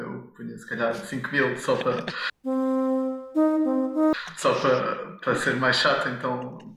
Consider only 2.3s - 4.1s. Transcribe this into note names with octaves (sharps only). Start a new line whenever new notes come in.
C4
D#4
C4
D#4